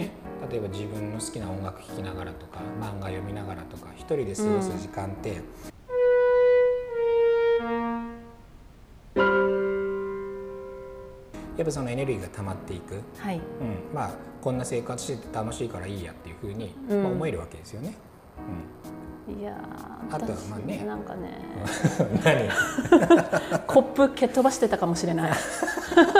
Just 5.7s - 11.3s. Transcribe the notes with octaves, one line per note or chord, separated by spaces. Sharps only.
B4
A#4
A#3
G3 C5 B5 F6